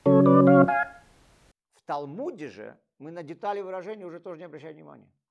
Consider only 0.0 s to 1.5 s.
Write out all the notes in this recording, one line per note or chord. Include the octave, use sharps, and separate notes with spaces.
C#3 F#3 C#4 A4 C#5
B4 D5
C#5 F5
F5 G#5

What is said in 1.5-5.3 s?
В Талмуде же мы на детали выражения уже тоже не обращаем внимания